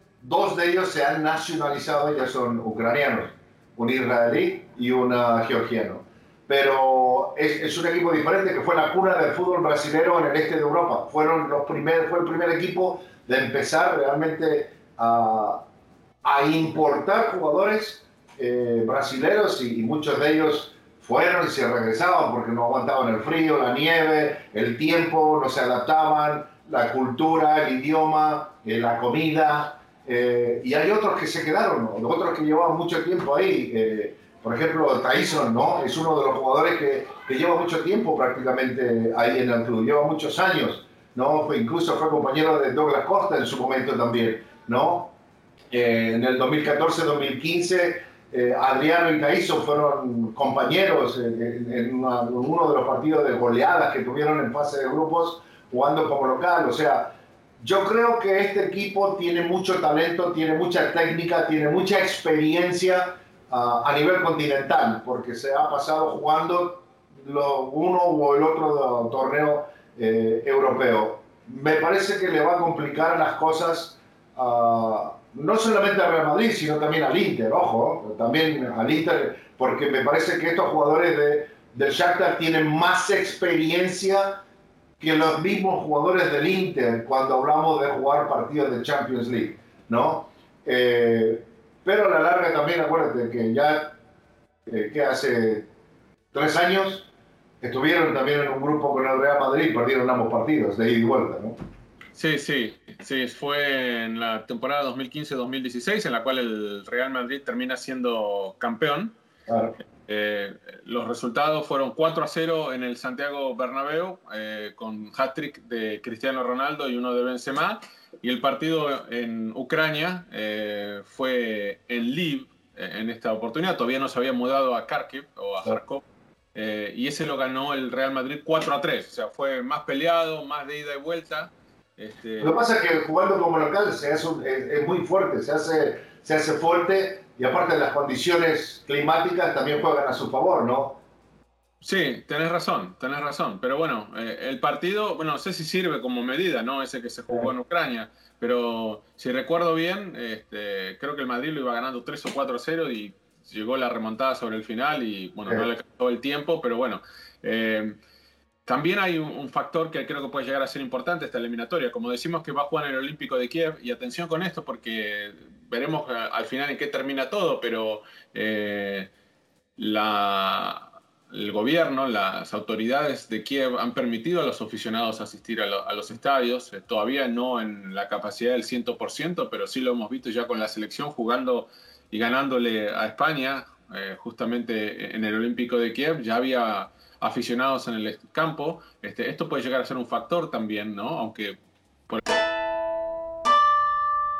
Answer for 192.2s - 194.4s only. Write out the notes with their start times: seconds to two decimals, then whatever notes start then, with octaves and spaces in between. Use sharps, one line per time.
192.26 E4 B4 E5 A5
193.45 D5 B5 D6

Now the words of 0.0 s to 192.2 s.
dos de ellos se han nacionalizado, ya son ucranianos, un israelí y un ah, georgiano. Pero es, es un equipo diferente que fue la cuna del fútbol brasilero en el este de Europa. Fueron los primer, fue el primer equipo de empezar realmente a, a importar jugadores eh, brasileros y, muchos de ellos fueron y se regresaban porque no aguantaban el frío, la nieve, el tiempo, no se adaptaban, la cultura, el idioma, eh, la comida. eh, y hay otros que se quedaron, ¿no? otros que llevaban mucho tiempo ahí. eh, por ejemplo, Tyson, ¿no? Es uno de los jugadores que, lleva mucho tiempo prácticamente ahí en el club, lleva muchos años, ¿no? Fue- incluso fue compañero de Douglas Costa en su momento también, ¿no? En el 2014-2015, eh, Adriano y Caíso fueron compañeros en, en- uno de los partidos de goleadas que tuvieron en fase de grupos jugando como local. O sea, yo creo que este equipo tiene mucho talento, tiene mucha técnica, tiene mucha experiencia ah, a nivel continental, porque se ha pasado jugando lo, uno o el otro torneo eh, europeo. Me parece que le va a complicar las cosas ah, no solamente al Real Madrid, sino también al Inter, ojo, también al Inter, porque me parece que estos jugadores de, del Shakhtar tienen más experiencia que los mismos jugadores del Inter cuando hablamos de jugar partidos de Champions League, ¿no? Eh, pero a la larga también acuérdate que ya eh, que hace tres años estuvieron también en un grupo con el Real Madrid y perdieron ambos partidos de ida y vuelta, ¿no? Sí, sí, sí, fue en la temporada 2015-2016 en la cual el Real Madrid termina siendo campeón. Claro. Eh, los resultados fueron 4 a 0 en el Santiago Bernabéu eh, con hat-trick de Cristiano Ronaldo y uno de Benzema y el partido en Ucrania eh, fue en Lviv eh, en esta oportunidad, todavía no se había mudado a Kharkiv o a Kharkov eh, y ese lo ganó el Real Madrid 4 a 3, o sea, fue más peleado, más de ida y vuelta. Este, Lo que pasa es que jugando como local se hace un- es, es muy fuerte, se hace, se hace fuerte y aparte las condiciones climáticas también juegan a su favor, ¿no? Sí, tenés razón, tenés razón. Pero bueno, eh, el partido, bueno, no sé si sirve como medida, ¿no? Ese que se jugó en Ucrania. Pero si recuerdo bien, este, creo que el Madrid lo iba ganando 3 o 4 a 0 y llegó la remontada sobre el final y, bueno, no le alcanzó el tiempo, pero bueno. eh, también hay un, factor que creo que puede llegar a ser importante esta eliminatoria. Como decimos que va a jugar en el Olímpico de Kiev, y atención con esto porque veremos eh, al final en qué termina todo, pero eh, el gobierno, las autoridades de Kiev han permitido a los aficionados asistir a, los estadios, eh, todavía no en la capacidad del 100%, pero sí lo hemos visto ya con la selección jugando y ganándole a España, justamente en el Olímpico de Kiev, ya había aficionados en el campo. Este, esto puede llegar a ser un factor también, ¿no? Aunque por